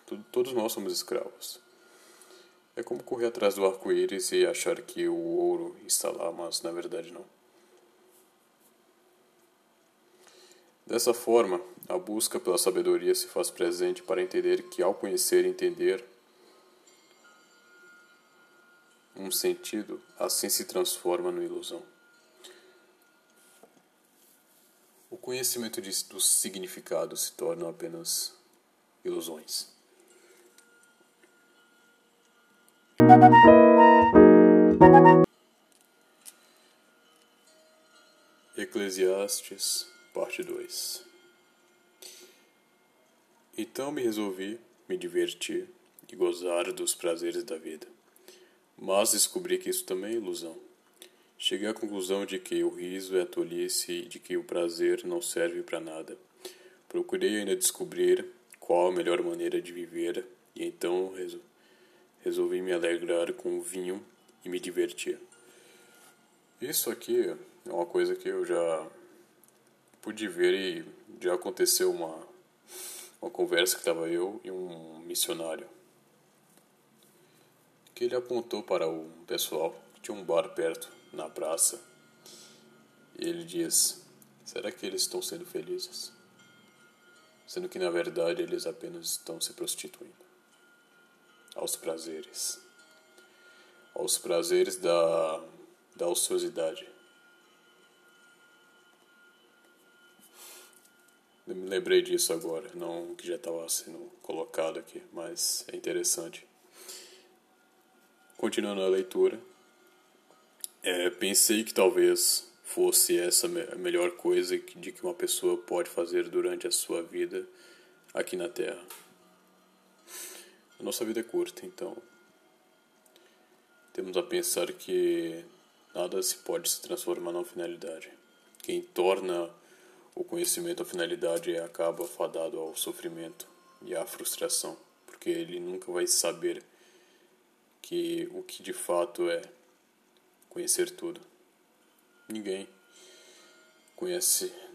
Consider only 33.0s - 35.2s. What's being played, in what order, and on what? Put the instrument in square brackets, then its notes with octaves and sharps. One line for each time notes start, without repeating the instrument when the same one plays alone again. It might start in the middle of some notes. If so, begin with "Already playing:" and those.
Already playing: [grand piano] B2 A#3 D#4
[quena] F#5
F#5
A#5
[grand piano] A#3 E4 B4 D#5
[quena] A#5
[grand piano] F#3 A#3 D#4 G#4
[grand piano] E3 B3 F#4 C#5 [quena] A#5
[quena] G#5
A#5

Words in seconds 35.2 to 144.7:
Eclesiastes, parte 2 então me resolvi me divertir e gozar dos prazeres da vida. Mas descobri que isso também é ilusão. Cheguei à conclusão de que o riso é a tolice e de que o prazer não serve para nada. Procurei ainda descobrir qual a melhor maneira de viver e então resolvi me alegrar com o vinho e me divertir. Isso aqui é uma coisa que eu já pude ver e já aconteceu uma uma conversa que estava eu e um missionário. Que ele apontou para o pessoal que tinha um bar perto, na praça. E ele diz: Será que eles estão sendo felizes? Sendo que na verdade eles apenas estão se prostituindo aos prazeres, aos prazeres da, da ociosidade Eu me lembrei disso agora, não que já estava sendo colocado aqui, mas é interessante. Continuando a leitura, é, pensei que talvez fosse essa a melhor coisa de que uma pessoa pode fazer durante a sua vida aqui na Terra. A nossa vida é curta, então temos a pensar que nada se pode se transformar numa finalidade. Quem torna o conhecimento, a finalidade acaba fadado ao sofrimento e à frustração, porque ele nunca vai saber que o que de fato é conhecer tudo. Ninguém conhece,